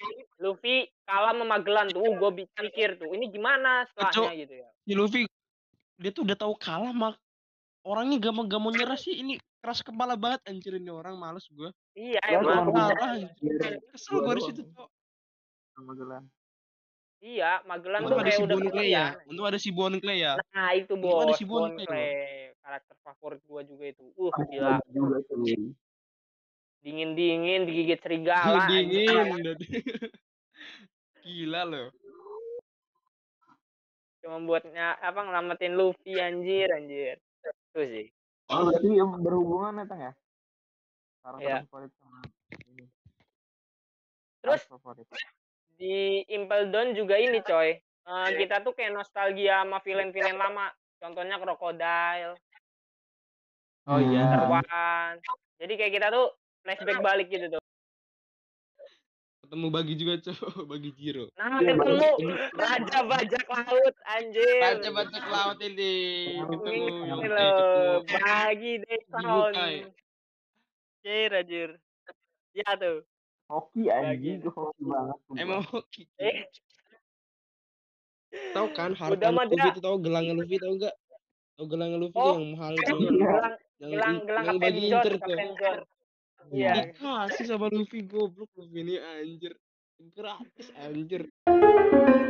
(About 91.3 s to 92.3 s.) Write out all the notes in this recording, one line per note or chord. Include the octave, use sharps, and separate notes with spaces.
F4
G#4
G4
C#4
C4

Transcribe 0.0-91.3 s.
Luffy kalah sama tuh, gue pikir tuh, ini gimana setelahnya Cuk. gitu ya. Si Luffy dia tuh udah tahu kalah mak orangnya gak mau gak mau nyerah sih ini keras kepala banget anjir ini orang males gua Iya Ya, emang. kesel gua di situ gelan. Iya, Magellan untung tuh kayak si udah Bon Clay ya kemudian. untung ada si Bon Clay ya Nah, itu Untung ada bos, si Bon Bon Clay Clay. Karakter favorit gua juga itu. Uh, gila. Dingin-dingin digigit serigala. dingin gila loh Cuma buatnya apa ngelamatin Luffy anjir, anjir. Itu sih. Oh, berarti berhubungan ya, Tang ya? Karakter Iya. favorit sama ini. Terus favorit. Di Impel Down juga ini coy. Eh, kita tuh kayak nostalgia sama villain-villain lama. Contohnya Crocodile. Oh iya. Terwan jadi kayak kita tuh flashback balik gitu tuh. Ketemu bagi juga Cok bagi Jiro. Nah Iya, ketemu raja bajak laut anjir. Baca baca laut ini. Ketemu. Loh. Bagi Dayton Dibukai. anjir anjir ya tuh Hoki anjing, hoki banget. emang hoki eh. Tahu kan Udah harta mah Luffy dia- itu tahu gelangnya Luffy tahu enggak tahu gelangnya Luffy Oh. yang mahal itu Iya. gelang yang gelang gelang yang Kapten bagi John Inter tuh. Iya. iya. Dikasih sama Luffy goblok Luffy ini anjir. Gratis anjir.